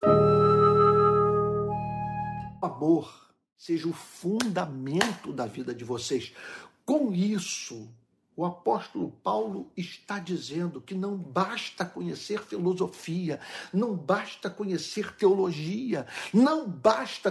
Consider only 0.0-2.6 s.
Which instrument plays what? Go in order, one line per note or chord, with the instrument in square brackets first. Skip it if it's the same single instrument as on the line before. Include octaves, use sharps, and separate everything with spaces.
[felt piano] D#1 D#5 [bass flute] G#4 [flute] E6
[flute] G#5